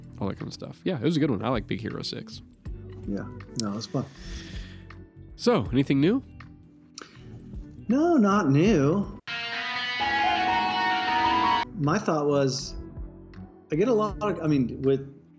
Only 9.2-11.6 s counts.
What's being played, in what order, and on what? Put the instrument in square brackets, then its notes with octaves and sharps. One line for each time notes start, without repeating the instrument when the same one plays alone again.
[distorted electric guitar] A#3
B3
B3
[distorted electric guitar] C#4 [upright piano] G#5
[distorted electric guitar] F4
[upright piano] F#5
[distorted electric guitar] F#4
[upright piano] A#5
[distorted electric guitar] F#4
F#4
A#3
[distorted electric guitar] B3 [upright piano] A#5
[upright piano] A#5
[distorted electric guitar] A#3 [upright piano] B5
[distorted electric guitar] B3 [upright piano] C#6